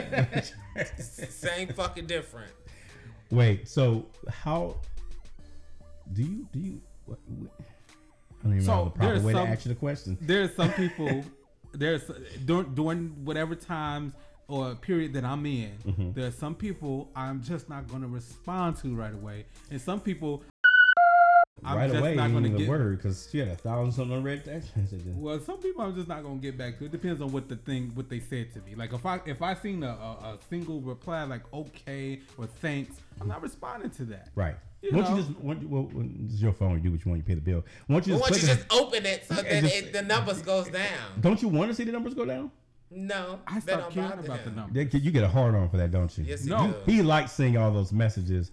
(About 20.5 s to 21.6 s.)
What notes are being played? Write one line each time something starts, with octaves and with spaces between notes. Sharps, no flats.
F#6
F5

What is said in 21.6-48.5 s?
I'm right just away, not going to get. word because she had a thousand something unread text messages. Well, some people I'm just not gonna get back to. It depends on what the thing, what they said to me. Like if I if I seen a, a, a single reply like okay or thanks, I'm not responding to that. Right. You Why don't know. you just why don't you- well, when it's your phone? You do what you want. You pay the bill. Why don't you But just, once you click just open it so that just- it, the numbers goes down. Don't you want to see the numbers go down? No, I that stopped caring bother about the number. You get a hard on for that, don't you? Yes, he No. does. He likes seeing all those messages.